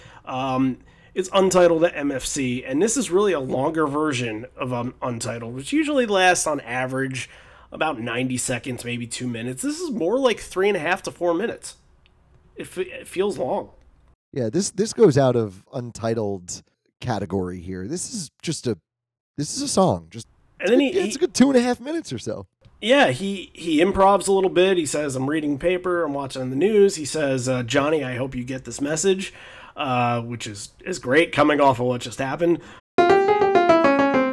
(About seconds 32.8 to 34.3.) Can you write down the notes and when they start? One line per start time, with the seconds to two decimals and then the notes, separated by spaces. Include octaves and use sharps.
32.98 F4
33.09 G4
33.28 G#4
33.41 G4
33.55 F4
33.69 E4
33.84 C#4
33.99 C#4
34.14 C4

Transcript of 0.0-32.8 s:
Um, it's Untitled at MFC, and this is really a longer version of um, Untitled, which usually lasts on average about 90 seconds, maybe two minutes. This is more like three and a half to four minutes. It, fe- it feels long. Yeah, this this goes out of untitled category here. This is just a this is a song. Just And then he it's a good two and a half minutes or so. Yeah, he he improvs a little bit. He says, "I'm reading paper. I'm watching the news." He says, uh, "Johnny, I hope you get this message," uh, which is is great coming off of what just happened.